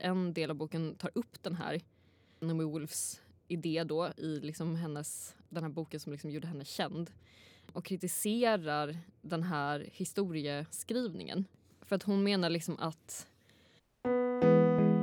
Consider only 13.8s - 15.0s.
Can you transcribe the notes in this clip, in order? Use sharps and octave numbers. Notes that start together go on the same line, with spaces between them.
B3
E3 G#3 B3
E3 G#3